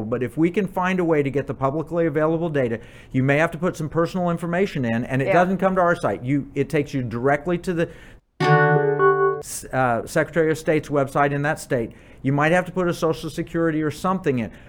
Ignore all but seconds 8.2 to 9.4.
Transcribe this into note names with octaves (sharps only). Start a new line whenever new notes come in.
D3 D#3 D4 F#4
G#4
G4 C#6 F#6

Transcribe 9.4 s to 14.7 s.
uh, Secretary of State's website in that state. You might have to put a social security or something in.